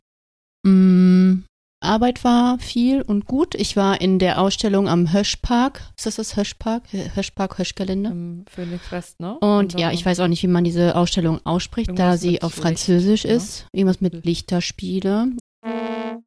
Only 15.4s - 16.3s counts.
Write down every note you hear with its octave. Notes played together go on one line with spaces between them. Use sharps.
A3 A#3